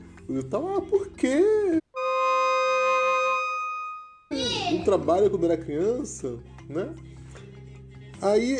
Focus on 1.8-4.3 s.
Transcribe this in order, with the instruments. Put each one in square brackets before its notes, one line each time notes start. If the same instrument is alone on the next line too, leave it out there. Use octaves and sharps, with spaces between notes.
[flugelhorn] C5 [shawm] D#6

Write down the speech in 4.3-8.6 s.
Não trabalha quando era criança, né? Aí